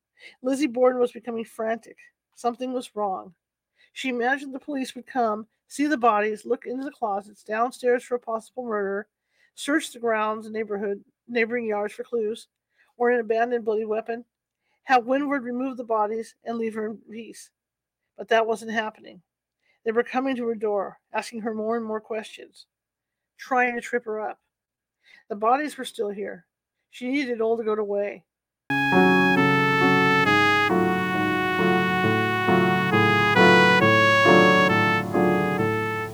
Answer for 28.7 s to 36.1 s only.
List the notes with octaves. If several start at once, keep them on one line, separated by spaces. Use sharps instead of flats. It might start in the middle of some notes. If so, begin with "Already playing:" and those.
Already playing: C#3 G#5
F#3 C#4 F#4
C#3 A4
F#3 C#4 F#4
G#2 G#4
F#3 A3 F4 F#4
G#2
F#3 A3 F4
A2
F#3 A3 F4
A2 G#4
F#3 A3 F4 B4
A2 C#5
F#3 A3 D4 F4
A2 A4
F#3 A3 D4 F4 G#4
A2 A4